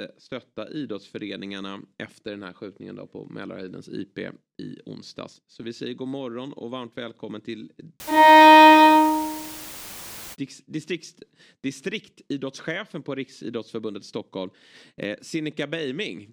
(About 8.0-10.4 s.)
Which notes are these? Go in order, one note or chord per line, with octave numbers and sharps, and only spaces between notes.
D#4